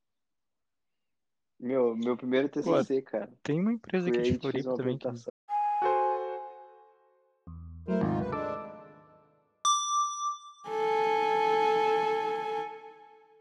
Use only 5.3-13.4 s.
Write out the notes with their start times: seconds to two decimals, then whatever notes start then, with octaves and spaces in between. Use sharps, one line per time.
5.50 G#5
5.82 F#4 A4 C5
7.47 E2
7.88 F#3 A3 E4 A#4 C5
8.01 G#1 D#2 C#3 D#4 F4
8.20 C3 B4
8.32 G#3 D4 A4 D6 E6
9.65 D6
10.70 A4 G#5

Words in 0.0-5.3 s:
Meu, meu primeiro TCC, cara. Tem uma empresa aqui de Floripa também que